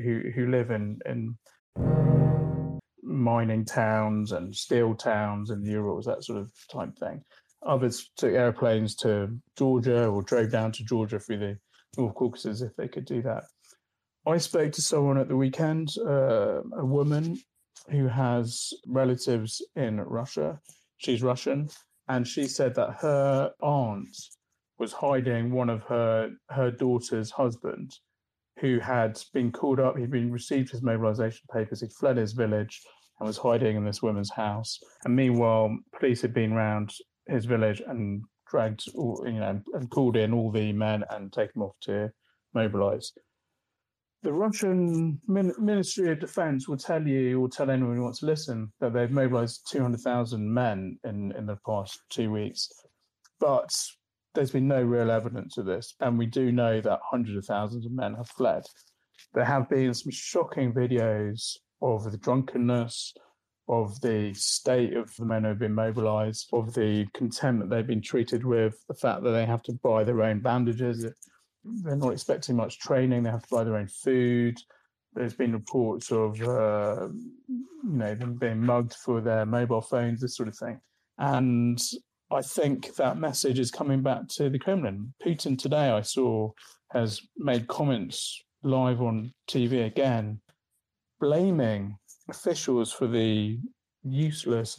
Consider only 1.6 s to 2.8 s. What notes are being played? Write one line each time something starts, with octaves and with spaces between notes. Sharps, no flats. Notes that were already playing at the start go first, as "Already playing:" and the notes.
F1 D#3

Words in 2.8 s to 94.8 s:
mining towns and steel towns in the Urals, that sort of type thing. Others took airplanes to Georgia or drove down to Georgia through the North Caucasus if they could do that. I spoke to someone at the weekend, uh, a woman who has relatives in Russia. She's Russian, and she said that her aunt was hiding one of her her daughter's husband, who had been called up. He'd been received his mobilization papers. He'd fled his village and was hiding in this woman's house. And meanwhile, police had been round his village and dragged, all, you know, and called in all the men and taken them off to mobilize. The Russian Ministry of Defense will tell you, or tell anyone who wants to listen, that they've mobilized 200,000 men in, in the past two weeks. But there's been no real evidence of this. And we do know that hundreds of thousands of men have fled. There have been some shocking videos of the drunkenness, of the state of the men who have been mobilized, of the contempt that they've been treated with, the fact that they have to buy their own bandages. They're not expecting much training. They have to buy their own food. There's been reports of, uh, you know, them being mugged for their mobile phones, this sort of thing. And I think that message is coming back to the Kremlin. Putin today, I saw, has made comments live on TV again, blaming officials for the useless